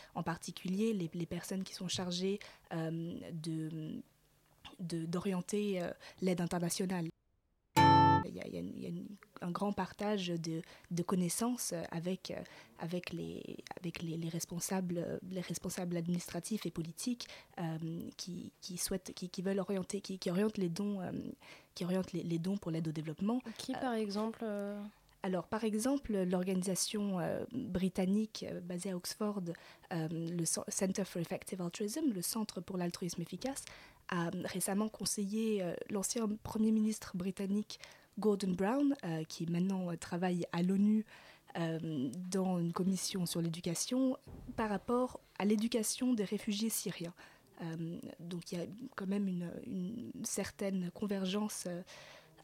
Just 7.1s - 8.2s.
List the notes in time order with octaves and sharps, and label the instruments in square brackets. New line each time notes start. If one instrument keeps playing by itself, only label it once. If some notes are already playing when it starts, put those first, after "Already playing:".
[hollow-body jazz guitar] G2 C#3 E3 [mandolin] A4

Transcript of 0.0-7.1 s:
en particulier les personnes qui sont chargées de d'orienter euh, l'aide internationale.